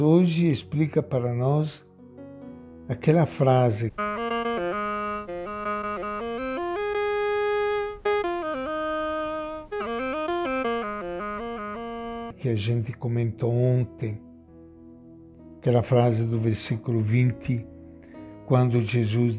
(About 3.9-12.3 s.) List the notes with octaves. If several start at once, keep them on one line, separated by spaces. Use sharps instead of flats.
G#3
A#3
A#3
A#3
F3
G#3
F3
G#3
G#3
G#3
F3
G#3
A#3
C4
F4
G#4
G#4
G#4
F4
D#4
C4
D#4
G#4
G#3
A#3
C4
D#4
F4
C4
A#3
G#3
F3
G#3
A#3
G#3
A#3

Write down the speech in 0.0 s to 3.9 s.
hoje explica para nós aquela frase